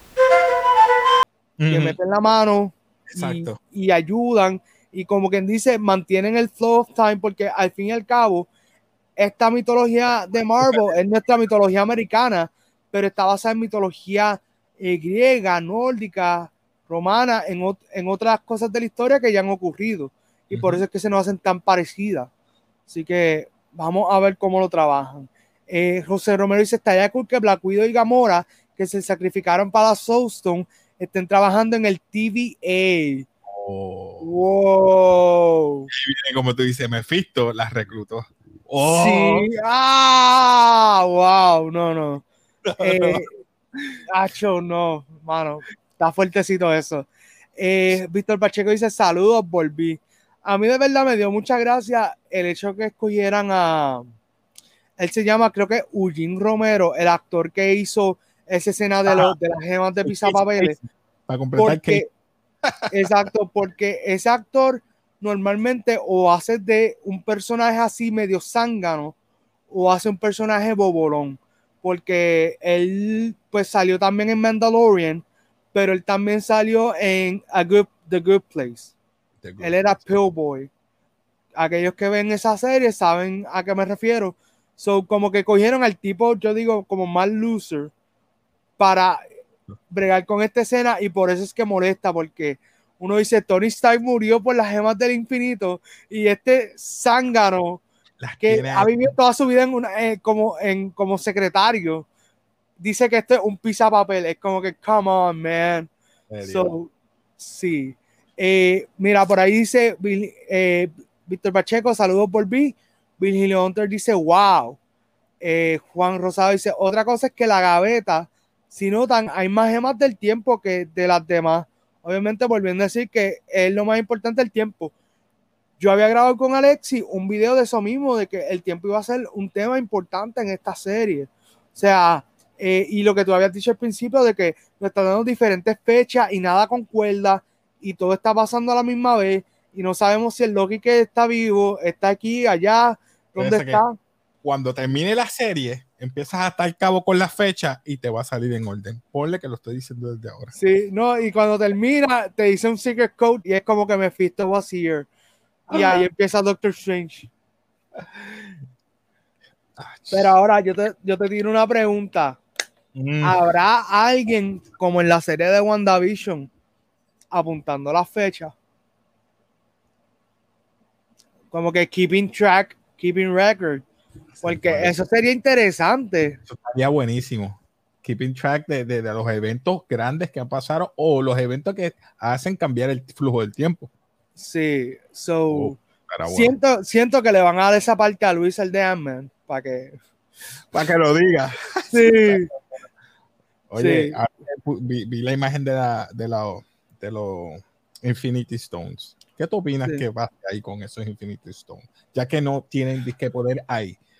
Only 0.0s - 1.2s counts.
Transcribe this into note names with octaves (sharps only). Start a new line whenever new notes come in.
C5
F5
B4
B5
A5
B4
C6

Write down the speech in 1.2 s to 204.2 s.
que meten la mano y, y, ayudan y como quien dice, mantienen el flow of time porque al fin y al cabo, esta mitología de Marvel es nuestra mitología americana, pero está basada en mitología eh, griega, nórdica, romana en, en, otras cosas de la historia que ya han ocurrido. Y por eso es que se nos hacen tan parecidas. Así que vamos a ver cómo lo trabajan. Eh, José Romero dice, estaría cool que Black Widow y Gamora, que se sacrificaron para Soulstone, estén trabajando en el TVA. Oh. Wow. como tú dices, Mephisto las reclutó. Oh. Sí. Ah, wow. No, no. Eh, no, mano. Está fuertecito eso. Eh, Víctor Pacheco dice: Saludos, volví. A mí de verdad me dio mucha gracia el hecho que escogieran a. Él se llama, creo que Eugene Romero, el actor que hizo esa escena de, los, de las gemas de papeles. Para completar que. Exacto, porque ese actor normalmente o hace de un personaje así medio zángano o hace un personaje bobolón. Porque él pues salió también en Mandalorian pero él también salió en A Good, The Good Place. él era Pillboy. Aquellos que ven esa serie saben a qué me refiero. So, como que cogieron al tipo, yo digo, como más loser para bregar con esta escena y por eso es que molesta, porque uno dice, Tony Stark murió por las gemas del infinito y este zángano que ha vivido toda su vida en una, eh, como, en, como secretario dice que esto es un papel. Es como que, come on, man. So, sí. Eh, mira, por ahí dice eh, Víctor Pacheco, saludos por mí. Virgilio Hunter dice, wow. Juan Rosado dice, otra cosa es que la gaveta, si notan, hay más gemas del tiempo que de las demás. Obviamente, volviendo a decir que es lo más importante el tiempo. yo había grabado con Alexi un video de eso mismo, de que el tiempo iba a ser un tema importante en esta serie. O sea, eh, y lo que tú habías dicho al principio de que nos están dando diferentes fechas y nada concuerda y todo está pasando a la misma vez y no sabemos si el Loki que está vivo está aquí, allá, ¿dónde está? Cuando termine la serie, empiezas a estar cabo con la fecha y te va a salir en orden. Ponle que lo estoy diciendo desde ahora. Sí, no, y cuando termina, te dice un secret code y es como que Mephisto was here. Y ahí empieza Doctor Strange. Pero ahora yo te, yo te tiro una pregunta. Mm. ¿Habrá alguien como en la serie de WandaVision apuntando la fecha? Como que keeping track, keeping record. Porque eso sería interesante. Eso estaría buenísimo. Keeping track de, de, los eventos grandes que han pasado o los eventos que hacen cambiar el flujo del tiempo. Sí, so oh, siento, siento que le van a dar esa parte a Luis el de ant para que para que lo diga. Sí. Oye, Vi, la imagen de la, de la de los Infinity Stones. ¿Qué tú opinas que va ahí con esos Infinity Stones? Ya que no tienen que poder ahí,